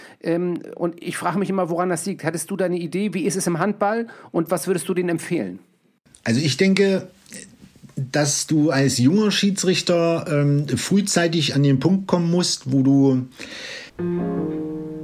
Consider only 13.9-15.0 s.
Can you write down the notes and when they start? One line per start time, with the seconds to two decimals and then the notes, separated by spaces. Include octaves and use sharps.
13.99 F3
14.18 G#3 C#4 F4
14.37 D#3